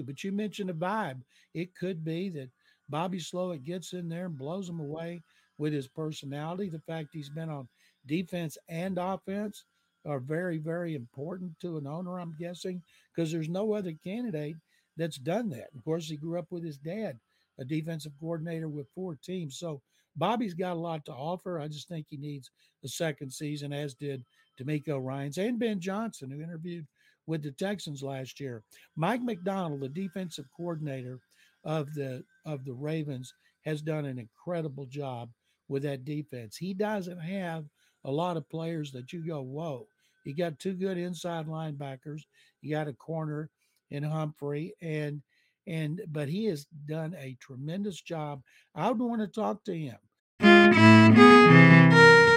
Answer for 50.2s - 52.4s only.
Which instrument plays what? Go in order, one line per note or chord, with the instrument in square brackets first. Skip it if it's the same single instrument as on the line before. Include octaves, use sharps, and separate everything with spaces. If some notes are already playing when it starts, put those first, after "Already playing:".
[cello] G#3 F4
A2 E4
B3 G#4
C3 E3
A#4